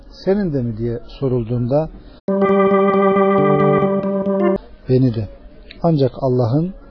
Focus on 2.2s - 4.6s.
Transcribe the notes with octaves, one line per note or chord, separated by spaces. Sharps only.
G3
G4
G3
G3
G3
G3
D3
G3
G3
G3
G3
F4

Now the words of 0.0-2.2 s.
senin de mi diye sorulduğunda